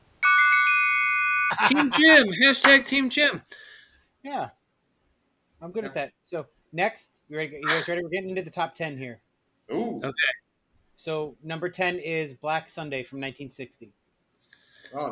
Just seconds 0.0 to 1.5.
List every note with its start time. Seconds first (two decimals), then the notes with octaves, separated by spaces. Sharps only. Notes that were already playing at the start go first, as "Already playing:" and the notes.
0.23 D6 F#6 C#7
0.38 C7
0.52 C#7
0.67 D#7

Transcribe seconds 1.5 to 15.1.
Team Jim. Hashtag Team Jim. Yeah. I'm good at that. So, next, you, ready, you guys ready? We're getting into the top 10 here. Ooh, Okay. So, number 10 is Black Sunday from 1960. oh,